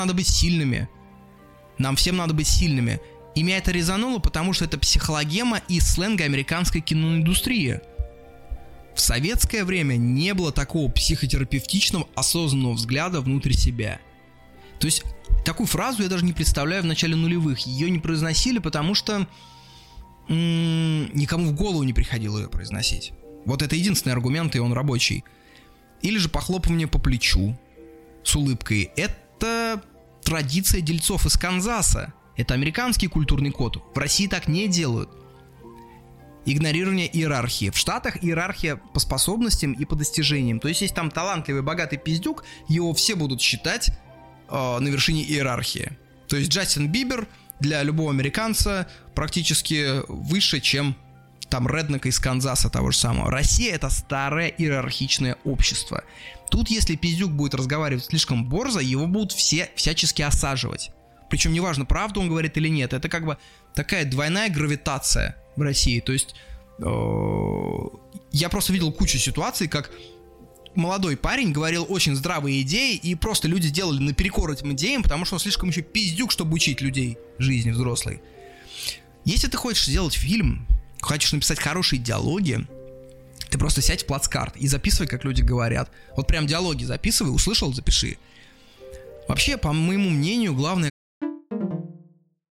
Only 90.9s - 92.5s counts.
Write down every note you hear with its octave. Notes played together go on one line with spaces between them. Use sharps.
D4 E4
G#3 A#3
F3 G3
D#3 F3